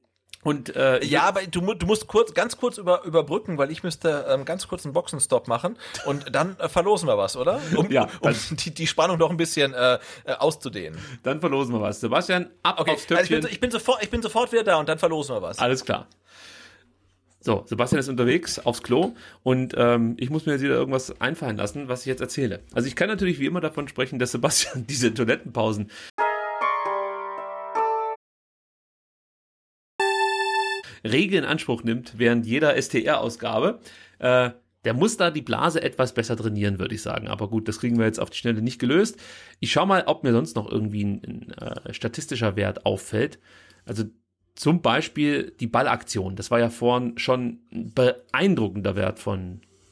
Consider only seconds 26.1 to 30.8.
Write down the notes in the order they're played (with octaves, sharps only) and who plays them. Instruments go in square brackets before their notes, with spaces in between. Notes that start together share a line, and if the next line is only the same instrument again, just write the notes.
[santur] G#4 A#4 D#5 E5
D5 C6 C#6
G3
E5
A4 D5 E6
[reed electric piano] G4 [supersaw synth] A5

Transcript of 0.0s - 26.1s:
Und äh, ja, aber du, du musst kurz, ganz kurz über, überbrücken, weil ich müsste ähm, ganz kurz einen Boxenstopp machen und dann äh, verlosen wir was, oder? Um, Ja, um die, die Spannung noch ein bisschen äh, äh, auszudehnen. dann verlosen wir was. Sebastian, ab Okay, aufs also ich, Töpfchen. bin, ich, bin sofort, ich bin sofort wieder da und dann verlosen wir was. Alles klar. So, Sebastian ist unterwegs aufs Klo und ähm, ich muss mir jetzt wieder irgendwas einfallen lassen, was ich jetzt erzähle. Also ich kann natürlich wie immer davon sprechen, dass Sebastian diese Toilettenpausen